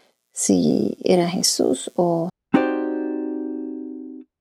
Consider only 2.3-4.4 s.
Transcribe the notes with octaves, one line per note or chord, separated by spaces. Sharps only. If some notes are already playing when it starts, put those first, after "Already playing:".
C4 D#4 F#4 G4 C5 D5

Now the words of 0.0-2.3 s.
si era Jesús o